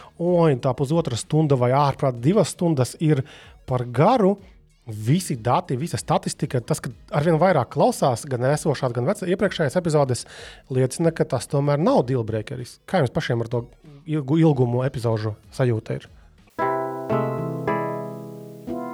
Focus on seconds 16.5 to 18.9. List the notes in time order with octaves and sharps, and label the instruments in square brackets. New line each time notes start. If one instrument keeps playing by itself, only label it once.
[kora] C3 E4 [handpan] B4
[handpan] C3 F4 E5 [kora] G#3 A3
[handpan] E3
[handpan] G#3 [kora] E4 G#4 D5
[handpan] B3 E4 F4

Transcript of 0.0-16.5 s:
oi, tā pusotra stunda vai ārprāt divas stundas ir par garu. Visi dati, visa statistika, tas, ka arvien vairāk klausās gan esošās, gan vecā, iepriekšējās epizodes, liecina, ka tas tomēr nav dealbreakeris. Kā jums pašiem ar to ilgumu epizodu sajūta ir?